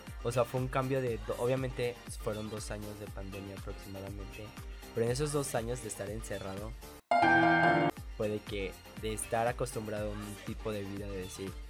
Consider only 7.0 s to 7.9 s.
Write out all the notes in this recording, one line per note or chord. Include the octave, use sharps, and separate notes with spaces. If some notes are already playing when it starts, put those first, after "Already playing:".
F5
E2 E3 G5
F5
E2 D3 F3 F5